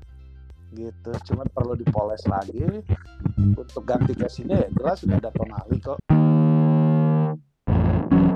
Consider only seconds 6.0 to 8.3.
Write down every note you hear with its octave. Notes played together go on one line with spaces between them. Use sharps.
D#3 A#3
A1 F2
D#1 E3 F#3 C#4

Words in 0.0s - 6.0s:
gitu. Cuman perlu dipoles lagi. Untuk ganti Casey-nya ya jelas sudah ada Tonali kok.